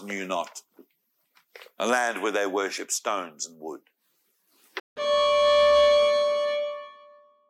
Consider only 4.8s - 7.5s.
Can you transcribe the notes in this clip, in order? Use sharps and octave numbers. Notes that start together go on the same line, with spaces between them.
D5 C#6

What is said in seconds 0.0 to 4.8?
knew not, a land where they worship stones and wood.